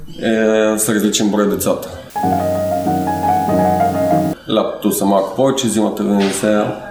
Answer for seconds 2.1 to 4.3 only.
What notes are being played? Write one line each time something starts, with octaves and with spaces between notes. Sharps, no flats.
G#5
F#2 D#3 F#3 F#5
F5
D#5
D#5
F5
F#2 D#3 F#3 F#5
G#5
G#5
F#5
F#2 D#3 F#3 D#5
G#5
F#5
F5
D#5
D#3 F#3 F5